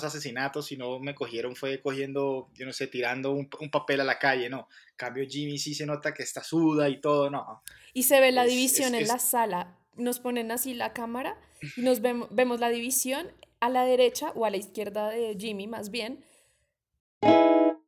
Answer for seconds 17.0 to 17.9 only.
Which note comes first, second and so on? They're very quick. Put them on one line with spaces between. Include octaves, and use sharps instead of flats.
G#4 D#4 E4 B4